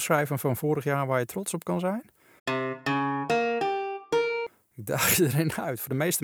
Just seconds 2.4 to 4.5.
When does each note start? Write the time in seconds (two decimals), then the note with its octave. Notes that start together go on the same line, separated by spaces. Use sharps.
2.47 C3
2.86 C#3
3.30 A#3
3.61 G4
4.12 A#4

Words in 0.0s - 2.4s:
schrijven van vorig jaar waar je trots op kan zijn?